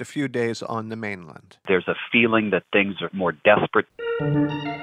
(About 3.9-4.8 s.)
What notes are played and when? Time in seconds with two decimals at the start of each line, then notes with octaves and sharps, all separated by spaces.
3.99 A#4
4.20 D3
4.34 D4
4.49 A#5
4.65 F5